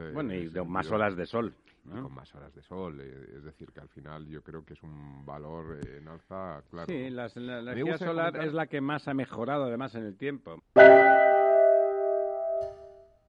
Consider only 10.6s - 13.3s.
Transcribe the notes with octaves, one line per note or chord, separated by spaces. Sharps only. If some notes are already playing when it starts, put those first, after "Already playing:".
G4 D#5 E5 G5 F#6 B6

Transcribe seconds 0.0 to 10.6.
Eh, bueno, y con más horas de sol. con más horas de sol. Eh, es decir, que al final yo creo que es un valor en alza, claro. Sí, la, energía solar es la que más ha mejorado además en el tiempo.